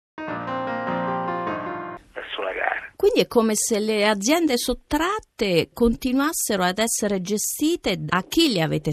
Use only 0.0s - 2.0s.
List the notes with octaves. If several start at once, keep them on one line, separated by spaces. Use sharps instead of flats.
D#4
A#1 A#2 F3 D4
C4
A#3
A#1 A#2 F3 C4
G4
F4
A1 G2 D3 F3 D#4
F4